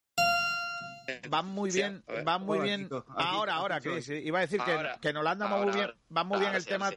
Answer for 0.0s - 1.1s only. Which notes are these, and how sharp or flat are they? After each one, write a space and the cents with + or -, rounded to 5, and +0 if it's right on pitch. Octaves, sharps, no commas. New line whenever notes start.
F5 -15